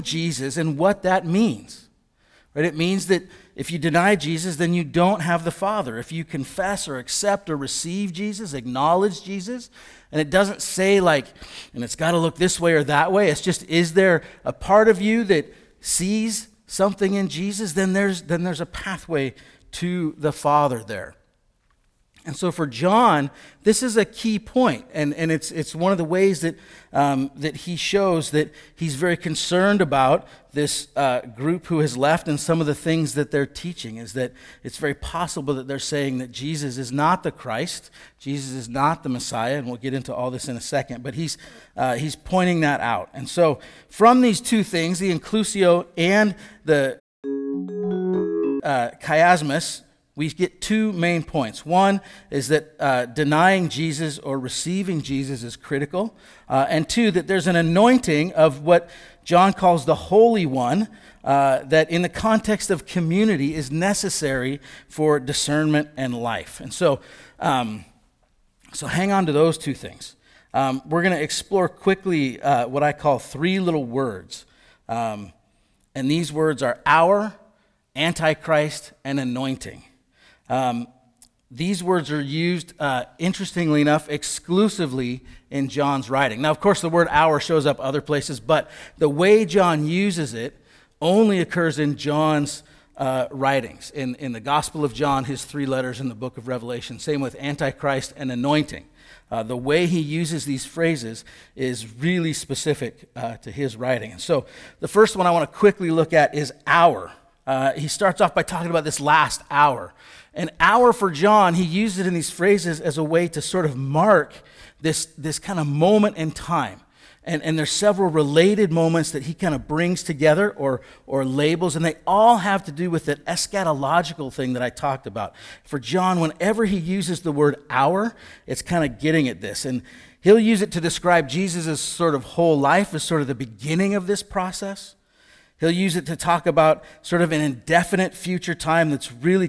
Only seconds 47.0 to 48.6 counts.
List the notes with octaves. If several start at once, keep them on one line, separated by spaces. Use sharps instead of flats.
C#4 G#4
F#3
G#4
F#3
F#4
E4 G#4
C#4